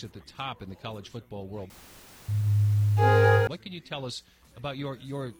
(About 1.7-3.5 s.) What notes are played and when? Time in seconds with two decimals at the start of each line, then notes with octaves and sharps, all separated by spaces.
2.28 G#2
2.99 C4 G#4 A#4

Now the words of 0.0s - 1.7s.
at the top in the college football world.